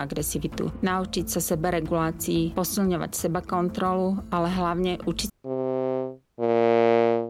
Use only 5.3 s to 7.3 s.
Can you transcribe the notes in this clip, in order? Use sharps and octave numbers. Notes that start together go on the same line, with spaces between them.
C3
A#2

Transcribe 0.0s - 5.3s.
agresivitu. Naučiť sa sebaregulácii, posilňovať seba kontrolu, ale hlavne učiť